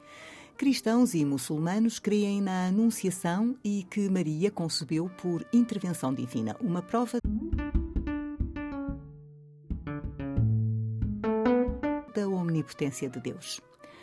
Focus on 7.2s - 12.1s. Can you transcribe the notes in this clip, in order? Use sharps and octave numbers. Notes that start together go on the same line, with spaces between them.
G#3
E4
E4
D4
E4
E4
D4
E4
D4
C#4
D3
E3
D3
D3
C#3
A2
G#3
A3
B3
C#4
D4